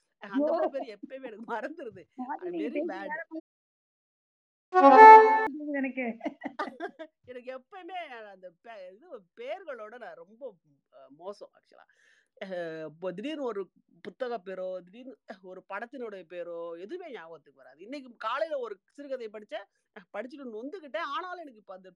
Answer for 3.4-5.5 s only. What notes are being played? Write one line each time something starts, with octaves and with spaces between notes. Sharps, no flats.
F#4
C#4
C4
A4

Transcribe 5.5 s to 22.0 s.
எனக்கு? எனக்கு எப்பயுமே அந்த இது பேர்களோட நான் ரொம்ப மோசம் ஆக்சுவலா இப்போ திடீர்னு ஒரு புத்தக பேரோ திடீர்னு ஒரு படத்தினுடைய பேரோ எதுவுமே ஞாபகத்துக்கு வராது. இன்னைக்கு காலையில ஒரு சிறுகதை படித்தேன் படிச்சுட்டு நொந்துக்கிட்டேன் ஆனாலும் எனக்கு இப்போ அந்த